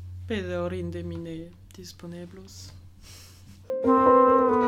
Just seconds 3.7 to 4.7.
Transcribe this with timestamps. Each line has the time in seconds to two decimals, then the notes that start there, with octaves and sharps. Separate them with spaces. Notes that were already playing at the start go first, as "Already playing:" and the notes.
Already playing: C5
3.84 C4 A#4
3.98 A#4
4.06 B4
4.27 A#4
4.39 A#4
4.49 B3 A4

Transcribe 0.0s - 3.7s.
Pedorin de mine disponibles.